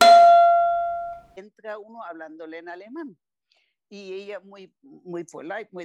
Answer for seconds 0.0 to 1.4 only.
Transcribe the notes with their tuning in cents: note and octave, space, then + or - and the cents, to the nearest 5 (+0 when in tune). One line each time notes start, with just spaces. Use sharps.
F5 -25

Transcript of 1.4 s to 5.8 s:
entra uno hablándole en alemán. Y ella muy, muy polite, muy